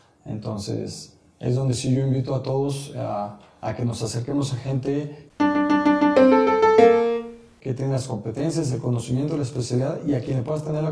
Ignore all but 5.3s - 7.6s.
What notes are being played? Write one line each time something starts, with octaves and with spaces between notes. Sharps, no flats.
D4
D4
D4
D4
D4
C4
A4
A4
A4
A#3